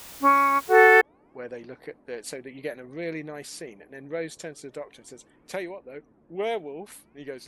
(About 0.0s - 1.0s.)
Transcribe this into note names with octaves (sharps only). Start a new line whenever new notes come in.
C#4
F#4 A4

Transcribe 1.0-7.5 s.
where they look at the, so that you're getting a really nice scene, and then Rose turns to the Doctor and says, "Tell you what, though, werewolf." And he goes,